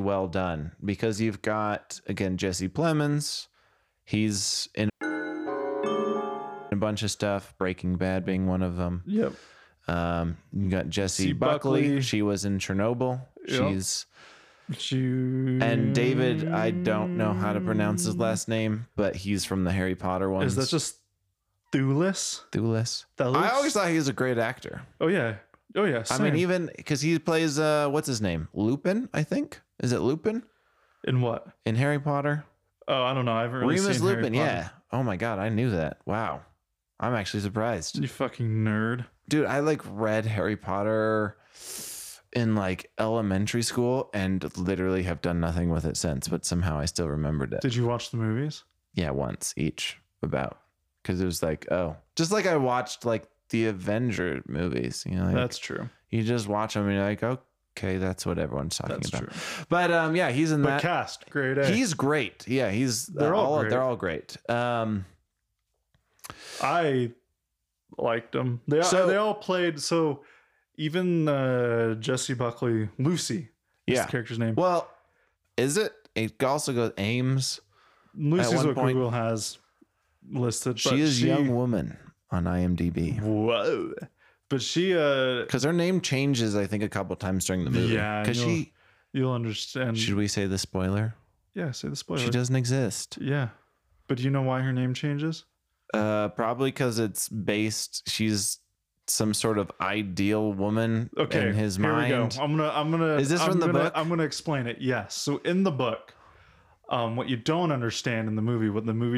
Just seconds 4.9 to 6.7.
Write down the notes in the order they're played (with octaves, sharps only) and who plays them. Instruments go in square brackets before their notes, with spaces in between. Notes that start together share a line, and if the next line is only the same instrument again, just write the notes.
[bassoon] F2 [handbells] D#4 F#6
[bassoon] C#3 [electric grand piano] G4 F#5 C6
[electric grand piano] D#3 G#3 A3 [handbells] G4 D6
[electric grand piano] F5 G#5 A5